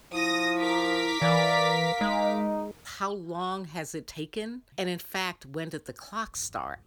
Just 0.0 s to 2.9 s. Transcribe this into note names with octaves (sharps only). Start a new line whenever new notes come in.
F3 E4 D#6 A#6
A#4 D6 B6
E3 D5 F5
G#3 D#4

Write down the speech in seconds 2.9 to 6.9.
How long has it taken? And in fact, when did the clock start?